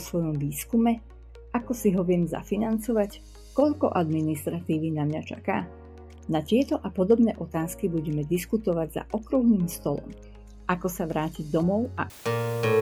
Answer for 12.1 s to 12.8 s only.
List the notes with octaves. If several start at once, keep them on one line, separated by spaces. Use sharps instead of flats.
A#2
A2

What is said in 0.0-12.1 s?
svojom výskume? Ako si ho viem zafinancovať? Koľko administratívy na mňa čaká? Na tieto a podobné otázky budeme diskutovať za okrúhlym stolom. Ako sa vrátiť domov a